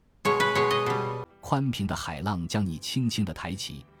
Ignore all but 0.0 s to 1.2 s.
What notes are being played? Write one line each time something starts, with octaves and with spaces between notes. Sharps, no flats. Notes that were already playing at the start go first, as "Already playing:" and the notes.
B2 G#3 C#5
B4
B2 G#3 C#5
D#5
B2 G3